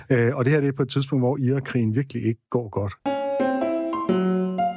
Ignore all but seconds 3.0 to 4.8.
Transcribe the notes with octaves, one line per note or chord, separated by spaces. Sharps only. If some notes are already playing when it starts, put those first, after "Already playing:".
C#4
C4
E4
C6
F#3
F5